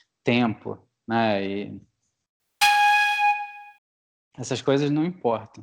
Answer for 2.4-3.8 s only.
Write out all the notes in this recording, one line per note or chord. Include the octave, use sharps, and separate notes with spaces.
G#5